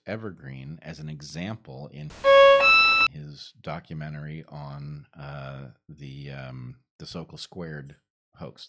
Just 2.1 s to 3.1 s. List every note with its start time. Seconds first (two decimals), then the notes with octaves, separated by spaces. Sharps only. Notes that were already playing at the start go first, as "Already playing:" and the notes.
2.25 C#5
2.62 E6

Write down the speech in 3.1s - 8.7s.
his documentary on uh, the um, the Sokal Squared hoax,